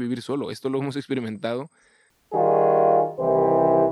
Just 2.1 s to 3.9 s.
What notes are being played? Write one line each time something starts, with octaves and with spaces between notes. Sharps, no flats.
D#3 G3 F4 F#4 G#4
C2 D#3 E3 G4 C5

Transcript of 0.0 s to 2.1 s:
vivir solo. Esto lo hemos experimentado